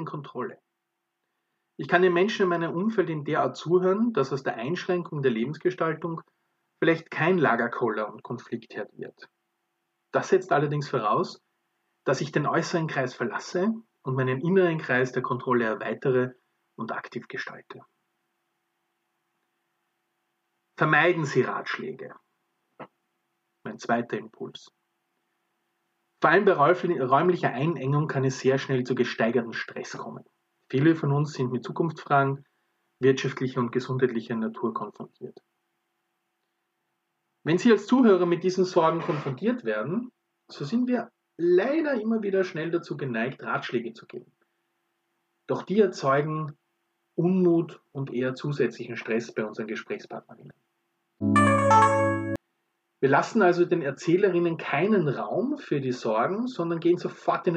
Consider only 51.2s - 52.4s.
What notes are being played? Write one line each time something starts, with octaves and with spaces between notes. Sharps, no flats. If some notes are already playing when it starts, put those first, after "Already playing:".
Already playing: G#2 G#3 C#4 E4
D5
C#5
C#5
A4
C#5